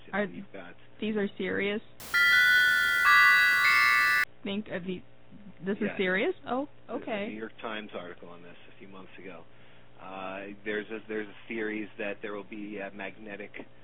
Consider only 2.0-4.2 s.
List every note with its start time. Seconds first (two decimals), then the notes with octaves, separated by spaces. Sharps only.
2.14 F6 A6 B6
2.33 F#6
3.05 C#6 D6 G#6 B6
3.64 A6 C7 C#7 E7